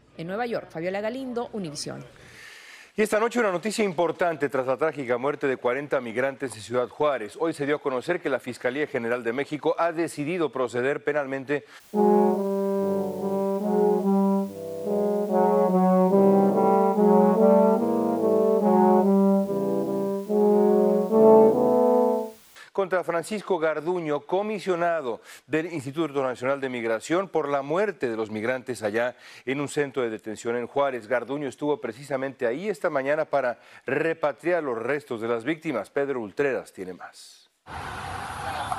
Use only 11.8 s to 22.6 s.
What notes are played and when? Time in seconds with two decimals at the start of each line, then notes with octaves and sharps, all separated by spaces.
11.93 F#3 G#3
12.35 G3
12.77 G2 D3 F#3
13.19 G3
13.60 F#3 G#3
14.02 G3
14.44 G2 E3
14.85 F#3 G#3
15.27 F#3 G#3
15.68 F#3
16.10 E2 C3 D#3 F#3 G3
16.52 G3 A3
16.94 F#3 G#3
17.35 G3 A3
17.77 A2 E3 G#3 A#3
18.19 G3 A3
18.61 F#3 G#3
19.03 G3
19.44 E2 C#3 E3 G3
19.85 G3
20.27 F#3 G#3
21.10 D#2 C#3 E3 G3 A3
21.52 A3 B3